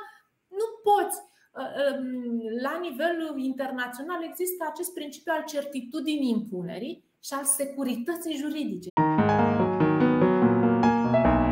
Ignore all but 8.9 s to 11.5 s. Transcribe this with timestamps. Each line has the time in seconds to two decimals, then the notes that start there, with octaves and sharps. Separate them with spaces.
8.97 D#3 A#5
9.18 G#2
9.29 G#5
9.39 A#3
9.60 F#3
9.80 D#3
10.00 B3
10.22 F#3
10.42 A#2
10.63 A#3
10.83 A#3 G#5
11.04 B2
11.14 E5
11.24 B1